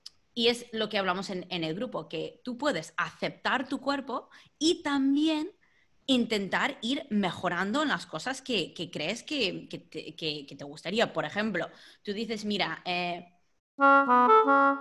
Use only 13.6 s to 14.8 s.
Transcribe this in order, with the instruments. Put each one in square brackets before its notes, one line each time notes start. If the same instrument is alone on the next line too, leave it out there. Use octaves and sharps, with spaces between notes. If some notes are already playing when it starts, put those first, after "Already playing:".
[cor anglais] C#4
B3
A4
C#4